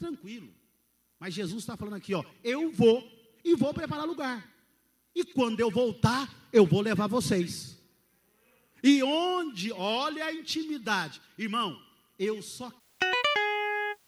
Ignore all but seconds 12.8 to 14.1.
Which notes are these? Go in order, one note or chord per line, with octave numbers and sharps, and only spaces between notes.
F#4
B4
D5
G#4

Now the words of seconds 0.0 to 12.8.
tranquilo. Mas Jesus está falando aqui, ó, eu vou e vou preparar lugar. E quando eu voltar, eu vou levar vocês. E onde, olha a intimidade, irmão, eu só